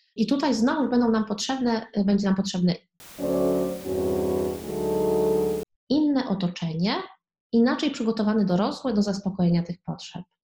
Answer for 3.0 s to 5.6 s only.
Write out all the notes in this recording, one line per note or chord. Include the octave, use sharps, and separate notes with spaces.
D2 F#3 A3 C#4 C5 D5
E2 G2 B2 C4 C#4 F#4
D2 F#3 G#3 A3 D#4 A4